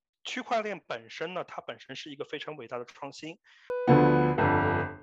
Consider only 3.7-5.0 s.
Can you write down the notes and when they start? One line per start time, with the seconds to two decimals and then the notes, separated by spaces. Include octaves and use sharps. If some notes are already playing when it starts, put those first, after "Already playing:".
Already playing: B4
3.87 D2 D3 F3 B3
4.38 G1 F2 D3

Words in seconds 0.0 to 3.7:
区块链本身呢，它本身是一个非常伟大的创新，